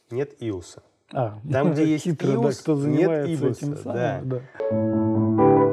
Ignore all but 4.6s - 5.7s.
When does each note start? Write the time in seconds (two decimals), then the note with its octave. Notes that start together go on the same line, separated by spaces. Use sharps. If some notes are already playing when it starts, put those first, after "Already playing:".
Already playing: A4 C#5
4.70 A2
4.93 A2
5.15 A2
5.38 D3 G4 B4
5.56 B4